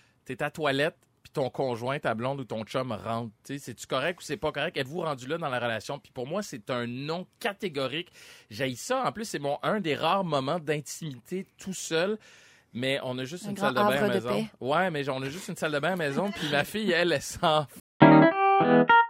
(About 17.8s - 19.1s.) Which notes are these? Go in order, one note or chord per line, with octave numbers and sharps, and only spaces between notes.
D#3 G3 A#3 C#4 E4
D#4
E4
G4
E3 G#3 B3
A#4